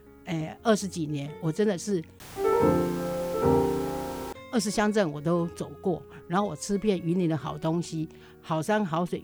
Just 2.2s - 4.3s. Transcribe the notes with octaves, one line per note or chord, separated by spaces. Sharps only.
G4
A4
A#4
D2 C3 F3 A4 C5
A4
D2 C3 F3 G4 A#4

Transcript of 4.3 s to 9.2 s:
二十乡镇我都走过，然后我吃遍云林的好东西，好山好水。